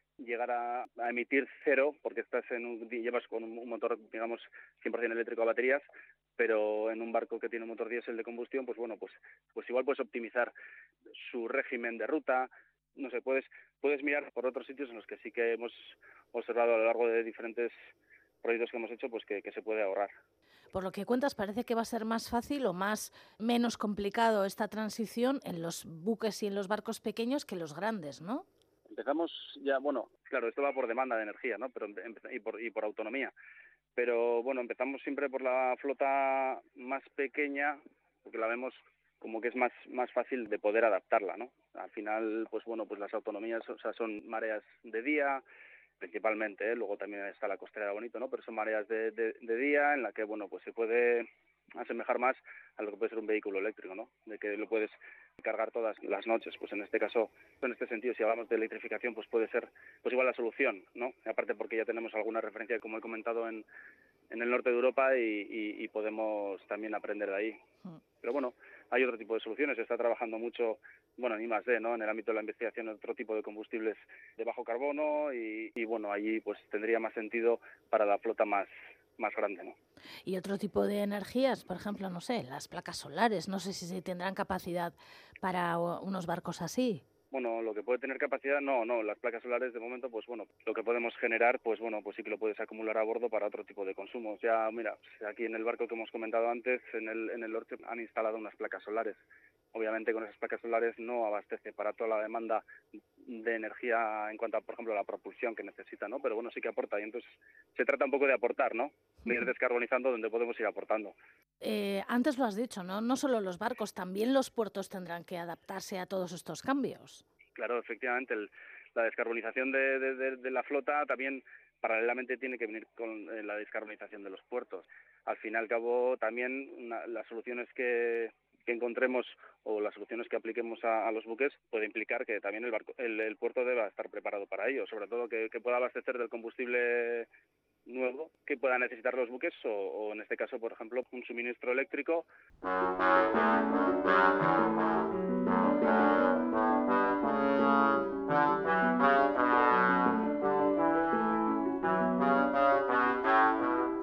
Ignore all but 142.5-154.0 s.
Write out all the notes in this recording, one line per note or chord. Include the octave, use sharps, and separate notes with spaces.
F#2 C#4
F#4
F#2 E4
A4
E2 A3
C#4
F#2 D4
F#4
F#2 G3
D4
F#2 E3
A3
F#2 E4
G4
F#3
B3
F#2 A3
D4
F#2 A3
D4
B3
E4
A2 B3
D4
B2 G3
D4
C#3 A3
C#4
A3
E4
G3
C#4
D3 E3
G3
E3 F#3
B3
C#3 G3
D4
B2 D4
A4
F#3
C#4
A3
D4
D3 G3
D4
E3 E4
B4
A3
E4
C#4
F#4
E3 F#3
B3
C#3 G3
D4
C#3 D4
G4
B2 C#4
G4
A2 C#4
E4
B2 E4
G4